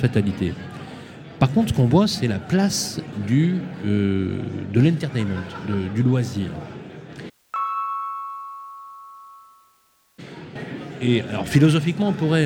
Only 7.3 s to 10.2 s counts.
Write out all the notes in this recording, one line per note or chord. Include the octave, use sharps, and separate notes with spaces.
C#6 E6